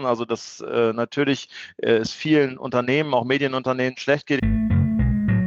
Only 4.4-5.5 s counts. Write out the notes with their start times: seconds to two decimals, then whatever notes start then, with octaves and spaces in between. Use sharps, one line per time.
4.42 G#1 A3
4.70 F#2 C#3 A3
4.99 B1 G#3
5.28 A2 F#3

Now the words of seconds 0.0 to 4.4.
Also, dass äh, natürlich äh, es vielen Unternehmen, auch Medienunternehmen schlecht geht.